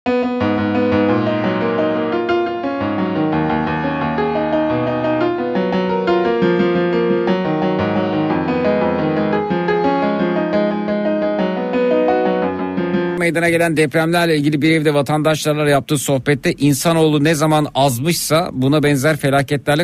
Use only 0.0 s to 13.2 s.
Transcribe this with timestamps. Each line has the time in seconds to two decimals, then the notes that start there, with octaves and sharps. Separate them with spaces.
0.06 B3
0.23 B3
0.40 G#2
0.58 G#2
0.75 B3
0.92 G#2
1.09 A#2
1.26 D#4
1.44 F#3
1.61 A#3
1.78 D#4
1.95 A#3
2.12 F4
2.29 F4
2.46 F4
2.63 C#4
2.80 G#2
2.98 F#3
3.15 D#3
3.32 D#2
3.50 D#2
3.67 D#2
3.84 C#4
4.01 D#2
4.18 G#4
4.35 D#4
4.53 D#4
4.70 B2
4.87 D#4
5.04 D#4
5.21 F4
5.38 B3
5.55 F#3
5.72 F#3
5.89 A#4
6.07 F4
6.25 A#3
6.42 F3
6.59 F3
6.75 F3
6.93 A#3
7.10 F3
7.27 F#3
7.45 D#3
7.62 F#3
7.79 G#2
7.96 F#3
8.13 D#3
8.30 F2
8.48 B3
8.64 G#3
8.81 F2
8.99 D#3
9.16 G#3
9.33 G#4
9.50 F3
9.68 G#4
9.84 C#4
10.02 G#3
10.19 F3
10.36 D#4
10.53 G#3
10.71 G#3
10.88 G#3
11.05 D#4
11.22 G#3
11.39 F#3
11.56 B3
11.73 B3
11.91 D#4
12.08 F#4
12.25 F#3
12.42 F#2
12.59 F#2
12.77 F3
12.93 F3